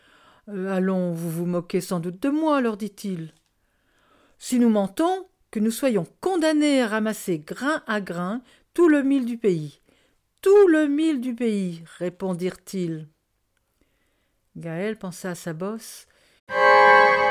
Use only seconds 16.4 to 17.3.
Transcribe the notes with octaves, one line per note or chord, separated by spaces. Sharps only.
G#4 C5 D5 B5 C#6 G6